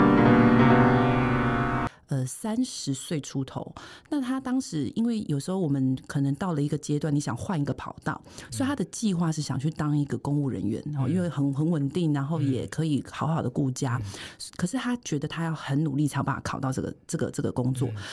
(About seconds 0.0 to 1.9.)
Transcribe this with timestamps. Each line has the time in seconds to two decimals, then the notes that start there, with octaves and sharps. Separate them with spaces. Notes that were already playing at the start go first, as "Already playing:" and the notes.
Already playing: B2 D3 G3 A#3
0.17 A#2
0.25 B2
0.59 C3
0.70 B2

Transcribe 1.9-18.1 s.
呃三十岁出头。那他当时因为有时候我们可能到了一个阶段，你想换一个跑道，嗯、所以他的计划是想去当一个公务人员，然后、嗯、因为很很稳定，然后也可以好好的顾家。嗯、可是他觉得他要很努力才有办法考到这个这个这个工作，嗯、